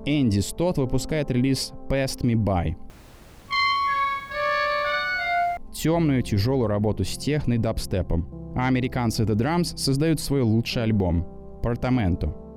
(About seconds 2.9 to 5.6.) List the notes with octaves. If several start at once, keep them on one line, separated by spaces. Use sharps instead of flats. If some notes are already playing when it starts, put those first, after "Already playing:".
C6 C#6
C#5
C#5 D5
F#5
F5